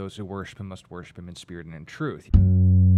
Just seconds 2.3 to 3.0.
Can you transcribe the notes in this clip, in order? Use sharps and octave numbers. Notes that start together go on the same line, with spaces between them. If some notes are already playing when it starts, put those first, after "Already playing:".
F#2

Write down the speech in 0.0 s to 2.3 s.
Those who worship him must worship him in spirit and in truth.